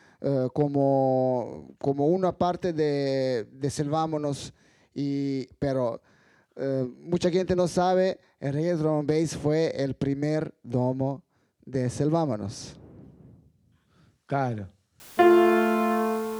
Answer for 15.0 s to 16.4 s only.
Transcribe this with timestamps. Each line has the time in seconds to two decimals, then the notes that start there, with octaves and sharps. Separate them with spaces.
15.19 A3 F4